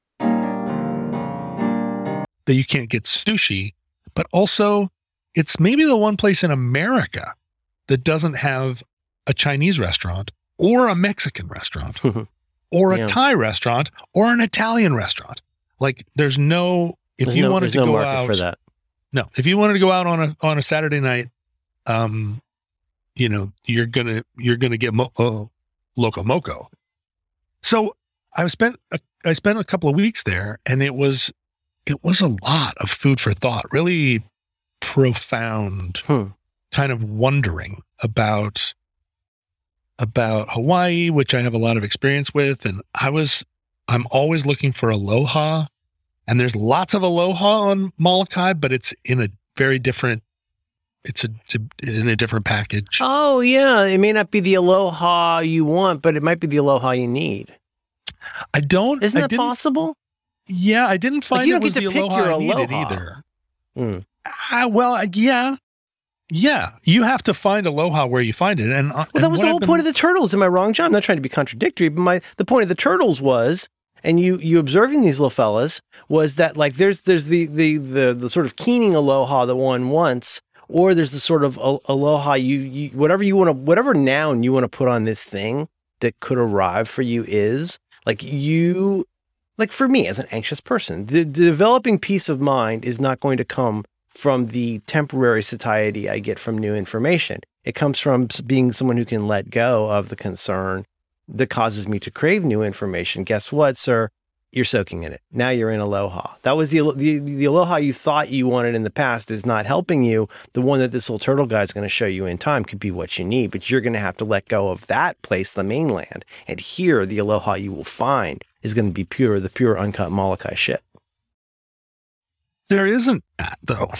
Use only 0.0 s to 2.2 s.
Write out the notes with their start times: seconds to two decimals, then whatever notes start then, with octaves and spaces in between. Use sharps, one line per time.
0.20 A#2 G3 A#3 C#4 D#4
0.43 D4
0.66 D#2 D3 F3
1.12 F2 C#3 F3
1.57 A#2 G3 A#3 D4
2.05 C3 D#3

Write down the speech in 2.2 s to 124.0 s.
that you can't get sushi, but also it's maybe the one place in America that doesn't have a Chinese restaurant or a Mexican restaurant or a Thai restaurant or an Italian restaurant. Like there's no, if There's you no, wanted to no go out, for that. no, if you wanted to go out on a on a Saturday night, um, you know, you're gonna you're gonna get mo- uh, loco moco. So I spent a, I spent a couple of weeks there, and it was it was a lot of food for thought. Really profound, Hmm. kind of wondering about about Hawaii, which I have a lot of experience with, and I was I'm always looking for aloha, and there's lots of aloha on Molokai, but it's in a very different. It's a in a different package. Oh yeah, it may not be the aloha you want, but it might be the aloha you need. I don't. Isn't I that possible? Yeah, I didn't find you it don't was get to the pick aloha your I needed aloha. either. Ah, well, yeah, yeah. You have to find aloha where you find it, and uh, Well, that was the whole point of the turtles. Am I wrong, John? I'm not trying to be contradictory, but my the point of the turtles was, and you you observing these little fellas was that like there's there's the the the the sort of keening aloha that one wants, or there's the sort of al- aloha you you whatever you want to whatever noun you want to put on this thing that could arrive for you is like you like for me as an anxious person, the, the developing peace of mind is not going to come from the temporary satiety I get from new information. It comes from being someone who can let go of the concern that causes me to crave new information. Guess what, sir? You're soaking in it. Now you're in aloha. That was the, the the aloha you thought you wanted in the past is not helping you. The one that this little turtle guy is going to show you in time could be what you need, but you're going to have to let go of that place, the mainland. And here, the aloha you will find is going to be pure, the pure uncut Molokai shit. There isn't that though.